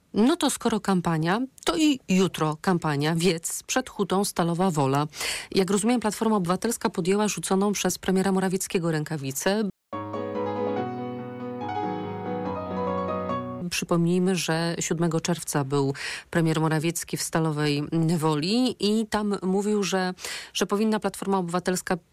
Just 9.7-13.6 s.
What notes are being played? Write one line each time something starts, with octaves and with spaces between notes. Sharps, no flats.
G#2 C#5 C#6
G#3 B3 C#5 C#6
G#2 B4 B5
G#4
B3 B4
G#3
C#4 C#5
B2 F#4 F#5
B3
B2
B3
G#2 G#5
F#5
G#4 G#5
D#3 F#3 B3
G#2
D#3 F#3 B3
F#2 B4 B5
D#5 D#6
F#3 B3
B4 B5
F#2 C#5 C#6
C#6
F#3 B3 D#5 D#6
B2 C#5 C#6